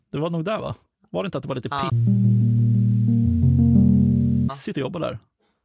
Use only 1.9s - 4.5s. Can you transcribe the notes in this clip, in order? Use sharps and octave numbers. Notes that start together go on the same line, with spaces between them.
A#2
G3
A#2
A#3
A#2
G3
A#2
A#3
F2
C3
A#3
G3